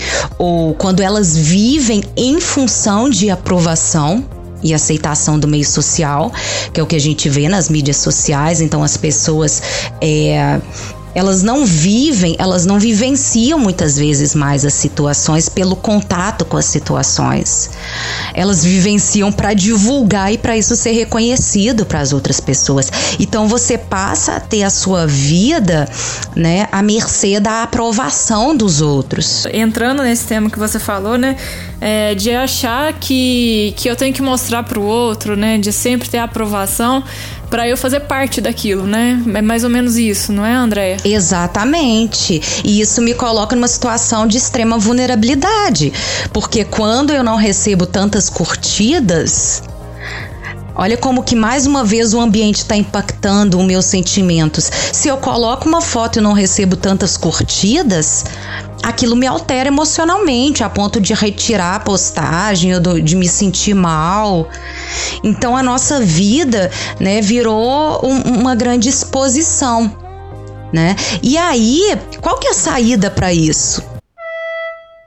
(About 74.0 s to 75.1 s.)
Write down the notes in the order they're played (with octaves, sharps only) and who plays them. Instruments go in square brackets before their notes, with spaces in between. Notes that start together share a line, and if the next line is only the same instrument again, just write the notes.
[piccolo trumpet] E5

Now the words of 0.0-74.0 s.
Ou quando elas vivem em função de aprovação, e aceitação do meio social, que é o que a gente vê nas mídias sociais. Então as pessoas é, elas não vivem, elas não vivenciam muitas vezes mais as situações pelo contato com as situações. Elas vivenciam para divulgar e para isso ser reconhecido para as outras pessoas. Então você passa a ter a sua vida, né, à mercê da aprovação dos outros. Entrando nesse tema que você falou, né, é, de achar que, que eu tenho que mostrar para o outro, né, de sempre ter aprovação para eu fazer parte daquilo, né? É mais ou menos isso, não é, Andréia? Exatamente. E isso me coloca numa situação de extrema vulnerabilidade, porque quando eu não recebo tantas curtidas, Olha como que mais uma vez o ambiente está impactando os meus sentimentos. Se eu coloco uma foto e não recebo tantas curtidas, aquilo me altera emocionalmente, a ponto de retirar a postagem, de me sentir mal. Então a nossa vida, né, virou um, uma grande exposição, né? E aí, qual que é a saída para isso?